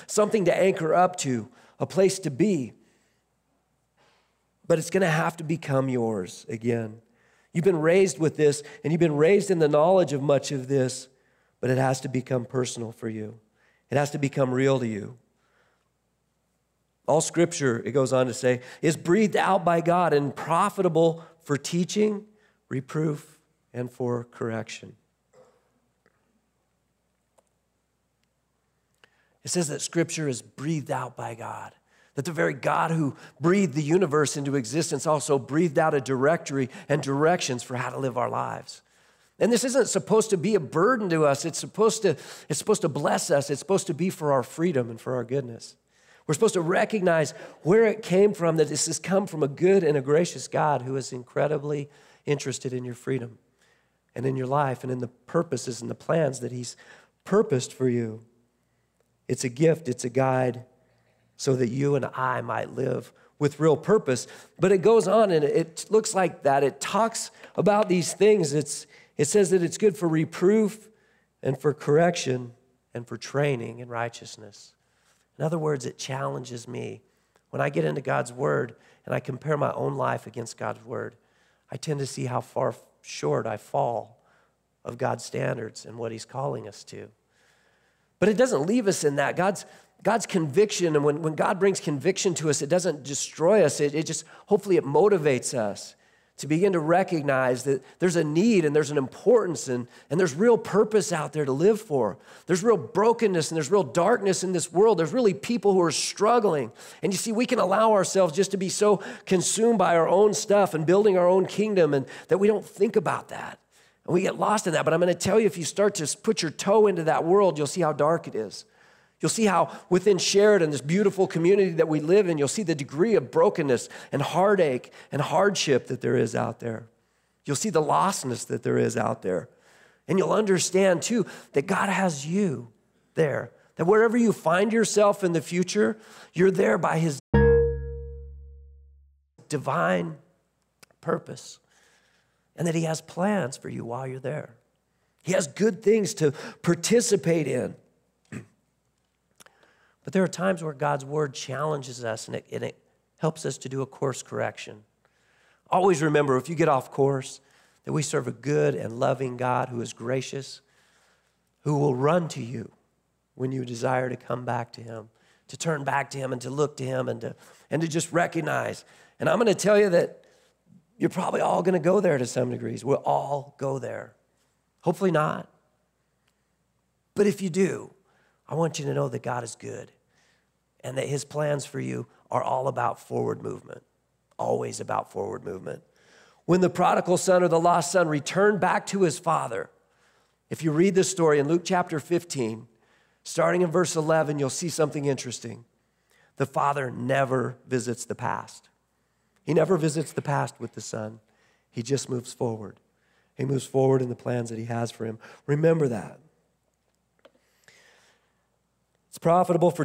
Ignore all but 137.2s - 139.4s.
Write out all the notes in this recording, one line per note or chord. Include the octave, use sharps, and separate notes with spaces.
C#2 A#4 G#6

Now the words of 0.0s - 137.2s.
something to anchor up to, a place to be. But it's going to have to become yours again. You've been raised with this, and you've been raised in the knowledge of much of this, but it has to become personal for you. It has to become real to you. All scripture, it goes on to say, is breathed out by God and profitable for teaching, reproof, and for correction. It says that scripture is breathed out by God. That the very God who breathed the universe into existence also breathed out a directory and directions for how to live our lives. And this isn't supposed to be a burden to us. It's supposed to, it's supposed to bless us. It's supposed to be for our freedom and for our goodness. We're supposed to recognize where it came from, that this has come from a good and a gracious God who is incredibly interested in your freedom and in your life and in the purposes and the plans that He's purposed for you. It's a gift, it's a guide, so that you and I might live with real purpose. But it goes on and it looks like that. It talks about these things. It's, it says that it's good for reproof and for correction and for training in righteousness. In other words, it challenges me. When I get into God's word and I compare my own life against God's word, I tend to see how far short I fall of God's standards and what He's calling us to. But it doesn't leave us in that. God's, God's conviction, and when, when God brings conviction to us, it doesn't destroy us. It, it just, hopefully, it motivates us to begin to recognize that there's a need and there's an importance and, and there's real purpose out there to live for. There's real brokenness and there's real darkness in this world. There's really people who are struggling. And you see, we can allow ourselves just to be so consumed by our own stuff and building our own kingdom and that we don't think about that. And we get lost in that. But I'm going to tell you, if you start to put your toe into that world, you'll see how dark it is. You'll see how within Sheridan, this beautiful community that we live in, you'll see the degree of brokenness and heartache and hardship that there is out there. You'll see the lostness that there is out there. And you'll understand too that God has you there. That wherever you find yourself in the future, you're there by His